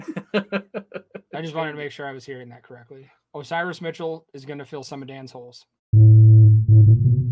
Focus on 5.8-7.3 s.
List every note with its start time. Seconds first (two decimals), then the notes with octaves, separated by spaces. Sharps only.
5.93 A2
6.68 A2
6.86 A#2
7.04 B2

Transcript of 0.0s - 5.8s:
I just wanted to make sure I was hearing that correctly. Osirus Mitchell is going to fill some of Dan's holes.